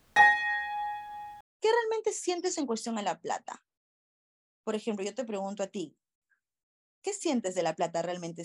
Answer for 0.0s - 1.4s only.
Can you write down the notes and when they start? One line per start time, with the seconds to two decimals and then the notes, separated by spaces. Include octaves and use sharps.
0.16 G#5 A#6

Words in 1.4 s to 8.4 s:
¿qué realmente sientes en cuestión a la plata? Por ejemplo, yo te pregunto a ti, ¿qué sientes de la plata realmente?